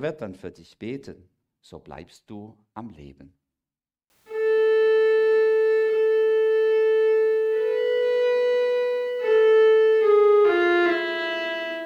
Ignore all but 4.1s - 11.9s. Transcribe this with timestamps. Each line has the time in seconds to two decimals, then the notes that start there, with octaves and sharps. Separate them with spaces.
4.30 A4
5.94 A4
7.58 B4
9.21 A4
10.03 G#4
10.45 F4
10.85 E4